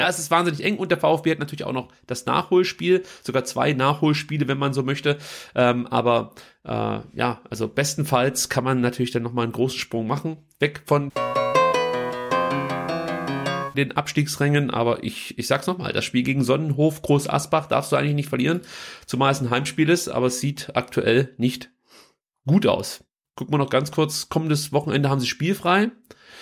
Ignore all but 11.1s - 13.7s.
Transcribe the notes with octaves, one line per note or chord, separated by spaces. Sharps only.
B2 C#5
B2 C#5
E2 C5
E2 B4
B2
B2
F2 C5
C#3
F2
E3
F2
C#3
F3 C#5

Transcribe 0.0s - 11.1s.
ja. es ist wahnsinnig eng und der VfB hat natürlich auch noch das Nachholspiel, sogar zwei Nachholspiele, wenn man so möchte. Ähm, aber äh, ja, also bestenfalls kann man natürlich dann nochmal einen großen Sprung machen, weg von